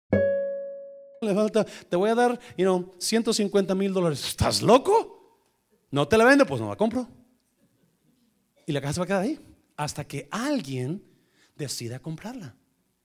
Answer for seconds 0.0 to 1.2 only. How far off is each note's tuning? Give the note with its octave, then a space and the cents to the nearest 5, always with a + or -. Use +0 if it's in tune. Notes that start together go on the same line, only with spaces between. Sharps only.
C#5 +5